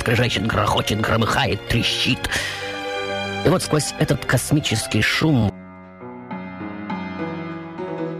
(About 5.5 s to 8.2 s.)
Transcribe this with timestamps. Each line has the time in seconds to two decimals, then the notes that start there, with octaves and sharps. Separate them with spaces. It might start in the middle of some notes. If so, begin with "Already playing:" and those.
Already playing: F#2
6.01 B2
6.31 F#2
6.60 G#2
6.90 F#2
7.19 E3
7.78 F#3
7.88 E3
7.98 E3